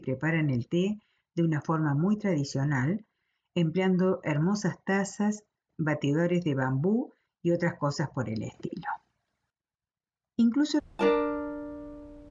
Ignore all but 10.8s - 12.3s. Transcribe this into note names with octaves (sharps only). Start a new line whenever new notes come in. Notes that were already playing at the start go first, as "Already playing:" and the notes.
D4 A#4 A5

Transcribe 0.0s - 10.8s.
preparan el té de una forma muy tradicional, empleando hermosas tazas, batidores de bambú y otras cosas por el estilo. Incluso